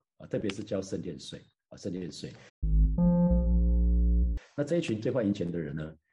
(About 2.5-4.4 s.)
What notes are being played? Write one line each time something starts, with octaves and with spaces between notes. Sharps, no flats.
G#1
F3
A#1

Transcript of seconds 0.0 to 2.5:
啊，特别是交圣殿税啊，圣殿税。